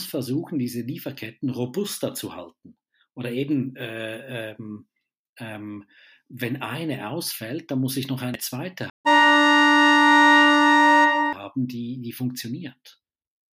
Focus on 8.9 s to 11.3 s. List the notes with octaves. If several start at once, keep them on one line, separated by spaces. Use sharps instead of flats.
D4 A#5